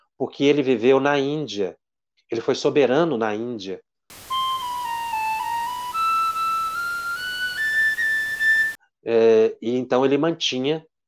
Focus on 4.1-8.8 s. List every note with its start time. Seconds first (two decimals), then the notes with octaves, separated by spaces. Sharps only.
4.30 C6
4.57 C6
4.62 B5
4.85 A#5
5.12 A5
5.39 B5
5.43 A#5
5.66 B5
5.93 E6
6.34 E6
6.75 F6
7.16 F#6
7.57 A6
7.97 A#6
8.02 A6
8.38 A6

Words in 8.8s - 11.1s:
é, e então ele mantinha